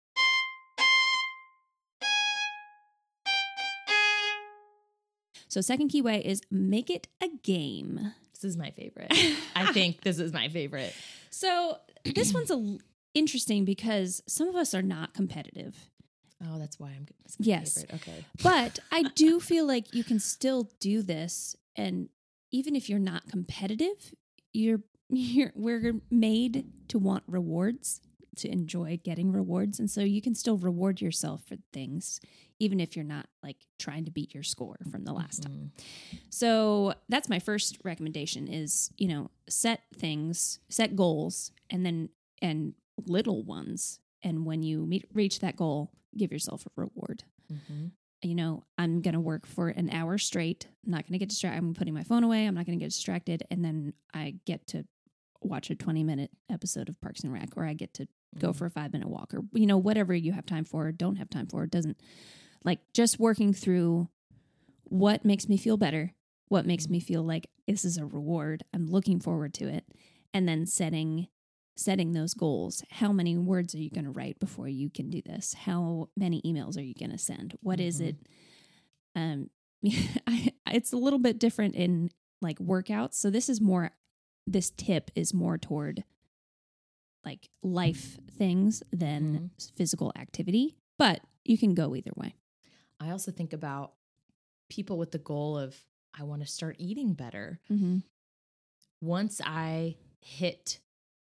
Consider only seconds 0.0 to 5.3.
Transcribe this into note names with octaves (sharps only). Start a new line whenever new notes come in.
C6
C6
G#5
G5
G5
G#4